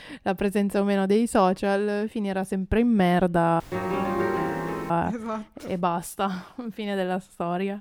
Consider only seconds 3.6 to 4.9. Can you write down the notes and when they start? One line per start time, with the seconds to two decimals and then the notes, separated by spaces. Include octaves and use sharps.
3.72 F#3 G3 A#3 D#4
3.90 G3 C#4
4.05 D#4 F4
4.19 F#4 G4 A4 A#4
4.34 E3 A#3 C4
4.67 G#3 A4